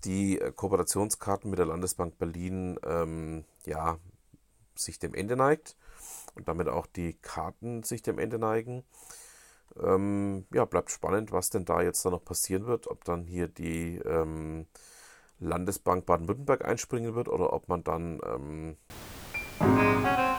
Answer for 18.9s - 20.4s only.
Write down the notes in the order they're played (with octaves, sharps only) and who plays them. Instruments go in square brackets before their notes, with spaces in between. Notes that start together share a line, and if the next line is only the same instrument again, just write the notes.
[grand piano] D7
A#1 G#2 C3
[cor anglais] G#3
[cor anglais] C#4 [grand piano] F#5
[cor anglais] C4